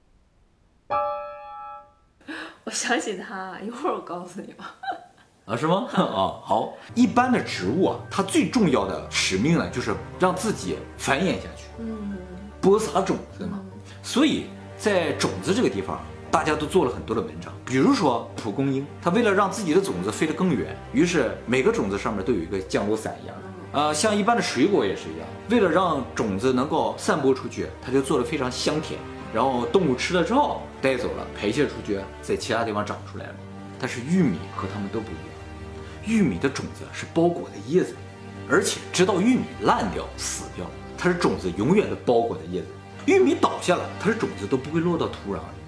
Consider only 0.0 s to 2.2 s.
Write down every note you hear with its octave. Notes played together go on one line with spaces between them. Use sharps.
D5 G#5 D6 E6